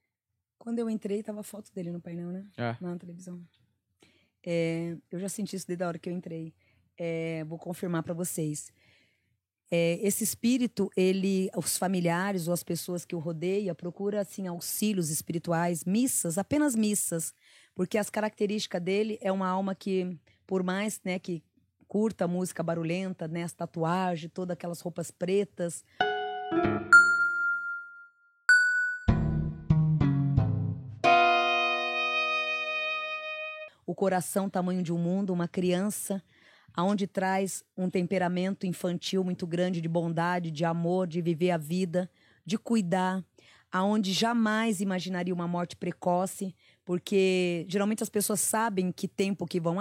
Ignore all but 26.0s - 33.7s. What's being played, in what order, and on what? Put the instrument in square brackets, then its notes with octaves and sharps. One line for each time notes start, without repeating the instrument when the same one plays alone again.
[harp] G#4 [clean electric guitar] F#5
[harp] E4 F4
[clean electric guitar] G#2 D3
[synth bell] F6
F#6
[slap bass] D1 A2 D#3 F#3
D#3
C#3 F#3 A#3 C#4
G#2 C3 E3
[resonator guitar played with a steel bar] B3 F4 [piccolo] D#5